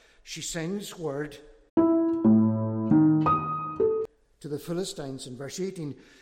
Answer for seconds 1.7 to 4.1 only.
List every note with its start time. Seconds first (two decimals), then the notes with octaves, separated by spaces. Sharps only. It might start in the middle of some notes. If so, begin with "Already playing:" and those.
1.77 E4
2.24 A2
2.91 D#3
3.26 D#6
3.80 A4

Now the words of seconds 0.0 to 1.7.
she sends word